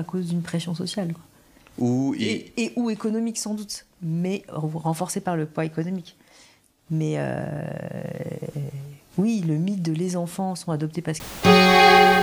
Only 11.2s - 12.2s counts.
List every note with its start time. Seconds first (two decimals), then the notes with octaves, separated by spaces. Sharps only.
11.45 F#3 F#4 G#4 G5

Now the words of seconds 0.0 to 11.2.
cause d'une pression sociale. quoi. Il- Et, et ou économique sans doute, mais renforcé par le poids économique. Mais euh, oui, le mythe de les enfants sont adoptés parce